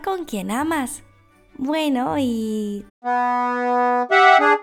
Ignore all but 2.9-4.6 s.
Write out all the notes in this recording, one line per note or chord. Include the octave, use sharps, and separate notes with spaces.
B3
G4 E5 F#5
D4 G#4